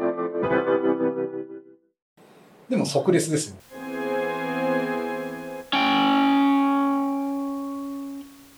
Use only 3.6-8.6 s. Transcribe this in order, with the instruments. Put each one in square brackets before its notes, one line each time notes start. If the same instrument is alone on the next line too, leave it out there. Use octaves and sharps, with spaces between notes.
[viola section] E3 B3 C4 G#4 C5 G#5
[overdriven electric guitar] C#4 G5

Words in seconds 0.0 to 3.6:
でも即レスですよね。